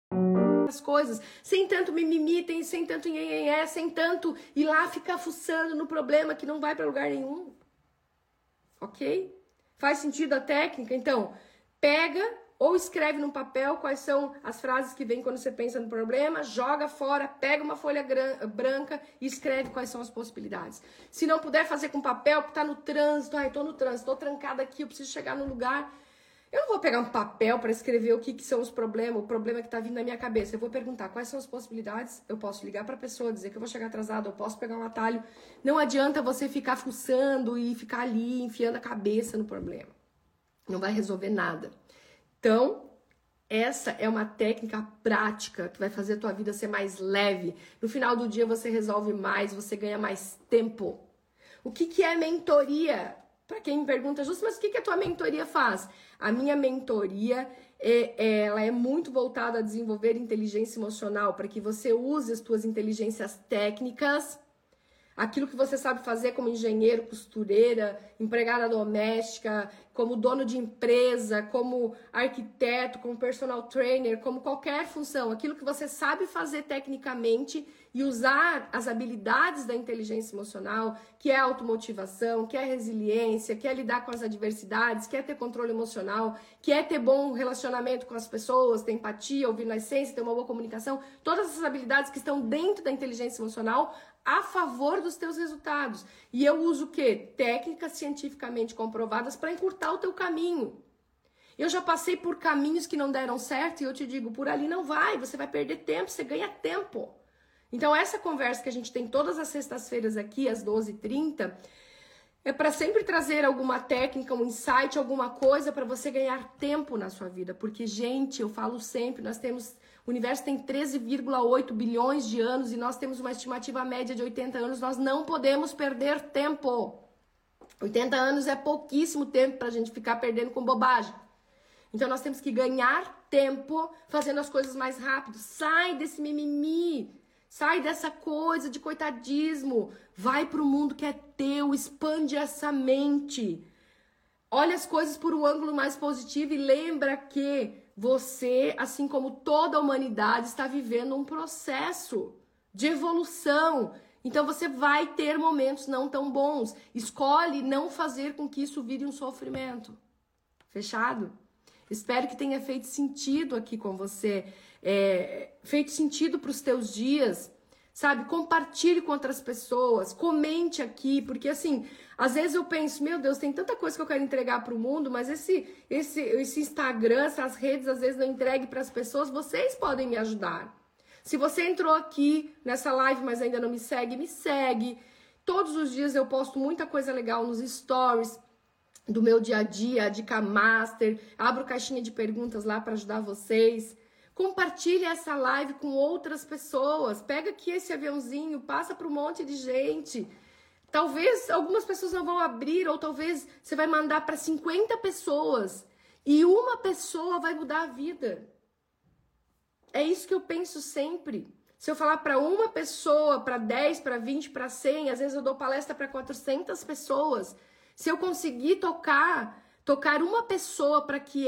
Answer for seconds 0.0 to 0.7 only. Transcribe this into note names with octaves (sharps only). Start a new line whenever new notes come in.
F#3
A#3 D4 G4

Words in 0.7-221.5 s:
as coisas, sem tanto mimimi, sem tanto nhenhenhé, sem tanto ir lá ficar fuçando no problema que não vai para lugar nenhum. Ok? Faz sentido a técnica? Então, pega ou escreve num papel quais são as frases que vêm quando você pensa no problema, joga fora, pega uma folha branca e escreve quais são as possibilidades. Se não puder fazer com papel, que está no trânsito, ai, tô no trânsito, tô trancada aqui, eu preciso chegar no lugar eu não vou pegar um papel para escrever o que, que, são os problemas, o problema que está vindo na minha cabeça. Eu vou perguntar quais são as possibilidades. Eu posso ligar para a pessoa, dizer que eu vou chegar atrasado, eu posso pegar um atalho. Não adianta você ficar fuçando e ficar ali enfiando a cabeça no problema. Não vai resolver nada. Então, essa é uma técnica prática que vai fazer a tua vida ser mais leve. No final do dia você resolve mais, você ganha mais tempo. O que, que é mentoria? Para quem me pergunta, justo, mas o que, que a tua mentoria faz? A minha mentoria é, ela é muito voltada a desenvolver inteligência emocional para que você use as tuas inteligências técnicas aquilo que você sabe fazer como engenheiro, costureira, empregada doméstica, como dono de empresa, como arquiteto, como personal trainer, como qualquer função, aquilo que você sabe fazer tecnicamente e usar as habilidades da inteligência emocional, que é automotivação, que é resiliência, que é lidar com as adversidades, que é ter controle emocional, que é ter bom relacionamento com as pessoas, ter empatia, ouvir na essência, ter uma boa comunicação, todas essas habilidades que estão dentro da inteligência emocional a favor dos teus resultados. E eu uso o quê? Técnicas cientificamente comprovadas para encurtar o teu caminho. Eu já passei por caminhos que não deram certo e eu te digo, por ali não vai, você vai perder tempo, você ganha tempo. Então essa conversa que a gente tem todas as sextas-feiras aqui às 12h30 é para sempre trazer alguma técnica, um insight, alguma coisa para você ganhar tempo na sua vida, porque gente, eu falo sempre, nós temos o universo tem 13,8 bilhões de anos e nós temos uma estimativa média de 80 anos. Nós não podemos perder tempo. 80 anos é pouquíssimo tempo para a gente ficar perdendo com bobagem. Então nós temos que ganhar tempo fazendo as coisas mais rápido. Sai desse mimimi. Sai dessa coisa de coitadismo. Vai para o mundo que é teu. Expande essa mente. Olha as coisas por um ângulo mais positivo e lembra que você, assim como toda a humanidade, está vivendo um processo de evolução. Então você vai ter momentos não tão bons. Escolhe não fazer com que isso vire um sofrimento. Fechado? Espero que tenha feito sentido aqui com você, é, feito sentido para os teus dias sabe? Compartilhe com outras pessoas, comente aqui, porque assim, às vezes eu penso, meu Deus, tem tanta coisa que eu quero entregar para o mundo, mas esse, esse, esse Instagram, essas redes, às vezes não entregue para as pessoas, vocês podem me ajudar. Se você entrou aqui nessa live, mas ainda não me segue, me segue. Todos os dias eu posto muita coisa legal nos stories do meu dia a dia, a dica master, abro caixinha de perguntas lá para ajudar vocês. Compartilhe essa live com outras pessoas. Pega aqui esse aviãozinho, passa para um monte de gente. Talvez algumas pessoas não vão abrir, ou talvez você vai mandar para 50 pessoas e uma pessoa vai mudar a vida. É isso que eu penso sempre. Se eu falar para uma pessoa, para 10, para 20, para 100, às vezes eu dou palestra para 400 pessoas. Se eu conseguir tocar tocar uma pessoa para que